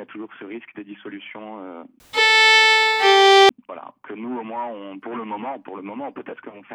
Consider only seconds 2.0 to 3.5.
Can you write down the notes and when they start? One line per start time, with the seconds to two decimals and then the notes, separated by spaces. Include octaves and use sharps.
2.15 A4
3.01 G4